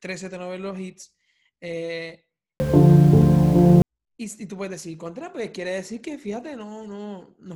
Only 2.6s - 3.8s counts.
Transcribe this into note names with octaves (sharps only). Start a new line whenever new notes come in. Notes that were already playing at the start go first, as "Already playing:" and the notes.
Already playing: D2 C5
D3 F3
D2
D3 F3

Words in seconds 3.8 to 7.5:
y, y, tú puedes decir, contra, pues quiere decir que, fíjate, no, no, no